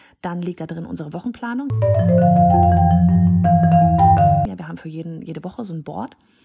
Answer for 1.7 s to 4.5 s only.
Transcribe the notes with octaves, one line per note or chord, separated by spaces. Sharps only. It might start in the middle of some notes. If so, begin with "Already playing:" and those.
Already playing: A2
G2 D5
F3 E5
C5
D3 F5
F2 F5
F2 G5
F5
E3
G5
F3
G2
G2
E3 F5
E3
F5
E2
G2 G5
D3 F5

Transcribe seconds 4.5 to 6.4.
Ja, wir haben für jeden, jede Woche so ein Board